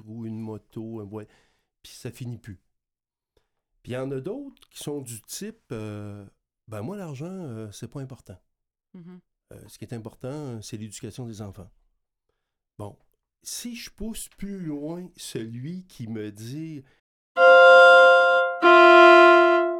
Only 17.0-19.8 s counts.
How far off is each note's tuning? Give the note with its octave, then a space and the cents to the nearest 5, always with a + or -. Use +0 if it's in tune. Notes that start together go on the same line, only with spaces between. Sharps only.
C5 +5 F5 +0
F4 -5 E5 +0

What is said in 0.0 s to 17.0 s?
roues, une moto, un voile, puis ça finit plus. Puis il y en a d'autres qui sont du type, euh, ben moi, l'argent, euh, c'est pas important. Mhm. Euh, ce qui est important, c'est l'éducation des enfants. Bon, si je pousse plus loin celui qui me dit